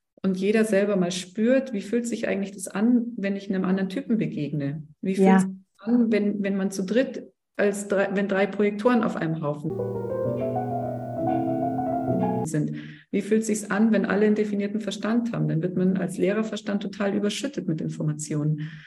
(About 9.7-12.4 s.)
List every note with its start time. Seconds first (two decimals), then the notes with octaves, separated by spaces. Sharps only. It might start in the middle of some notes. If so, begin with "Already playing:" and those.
Already playing: A#2 G3 A#3 F#4 G4
9.79 B4
9.94 A#4
10.10 C5
10.25 B2 G#3 D5
10.41 E5
10.56 F#5
10.71 F5
10.82 D#5
10.85 E5
11.16 C3 E3 A3 E5
11.27 F#5
11.32 F5
11.47 E5
11.62 F5
11.78 F#5
11.86 E5
11.92 F5
12.08 B2 F#3 A3 E5
12.23 G#5